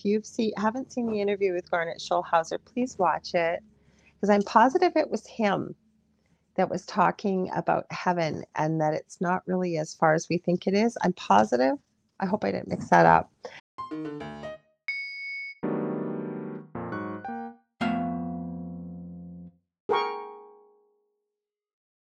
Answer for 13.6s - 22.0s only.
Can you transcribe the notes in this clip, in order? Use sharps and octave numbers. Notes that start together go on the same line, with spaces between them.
C6
D#3
D3
D2
D#5
C#7
D#3 F#3 G3 A3 B3 D4
F2 A#2
G#2 F#3 C#6 F#6
A#3 G5
F2 A3 B3 E5 F5
G#4 A#4 G5 C#6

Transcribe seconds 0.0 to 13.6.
you've see haven't seen the interview with Garnet Schulhauser, please watch it because I'm positive it was him that was talking about heaven and that it's not really as far as we think it is. I'm positive. I hope I didn't mix that up.